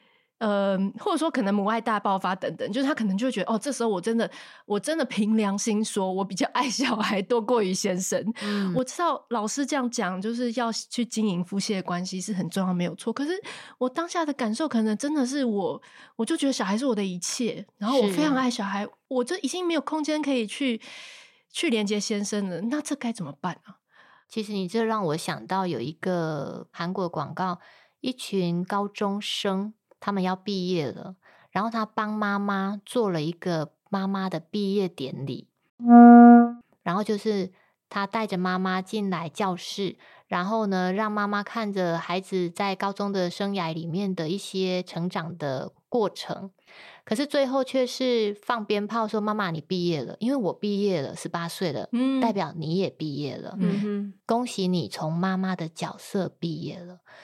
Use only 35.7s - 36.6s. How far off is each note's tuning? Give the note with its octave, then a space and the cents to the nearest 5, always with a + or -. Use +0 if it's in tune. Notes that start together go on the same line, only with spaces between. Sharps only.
A#3 +40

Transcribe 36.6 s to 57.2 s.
然后就是他带着妈妈进来教室，然后呢，让妈妈看着孩子在高中的生涯里面的一些成长的过程。可是最后却是放鞭炮说：“妈妈，你毕业了，因为我毕业了，十八岁了，嗯，代表你也毕业了，嗯，恭喜你从妈妈的角色毕业了。”